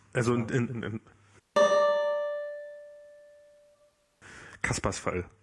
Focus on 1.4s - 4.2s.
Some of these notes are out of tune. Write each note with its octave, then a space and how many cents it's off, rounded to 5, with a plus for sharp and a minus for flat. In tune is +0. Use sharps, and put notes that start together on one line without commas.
D5 +0 A#5 -30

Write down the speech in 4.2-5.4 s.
Kaspers Fall.